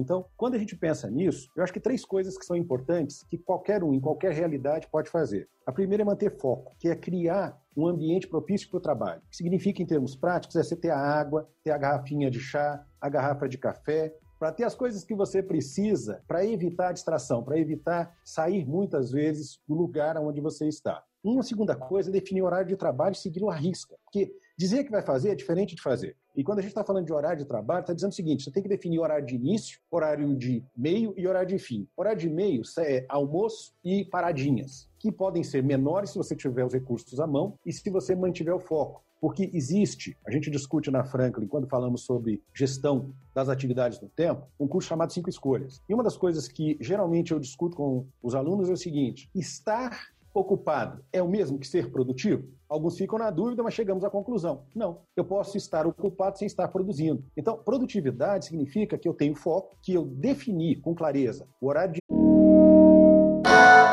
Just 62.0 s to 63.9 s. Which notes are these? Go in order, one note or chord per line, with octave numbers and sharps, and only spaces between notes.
D#1 D#4
F2 A2 E3 F#5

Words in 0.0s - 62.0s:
Então, quando a gente pensa nisso, eu acho que três coisas que são importantes que qualquer um, em qualquer realidade, pode fazer. A primeira é manter foco, que é criar um ambiente propício para o trabalho. O que significa, em termos práticos, é você ter a água, ter a garrafinha de chá, a garrafa de café, para ter as coisas que você precisa para evitar a distração, para evitar sair muitas vezes do lugar onde você está. Uma segunda coisa é definir o horário de trabalho seguir a risca. Porque dizer que vai fazer é diferente de fazer. E quando a gente está falando de horário de trabalho, está dizendo o seguinte: você tem que definir horário de início, horário de meio e horário de fim. Horário de meio é almoço e paradinhas, que podem ser menores se você tiver os recursos à mão e se você mantiver o foco. Porque existe, a gente discute na Franklin, quando falamos sobre gestão das atividades do tempo, um curso chamado Cinco Escolhas. E uma das coisas que geralmente eu discuto com os alunos é o seguinte: estar ocupado é o mesmo que ser produtivo? Alguns ficam na dúvida, mas chegamos à conclusão. Não, eu posso estar ocupado sem estar produzindo. Então, produtividade significa que eu tenho foco, que eu defini com clareza o horário de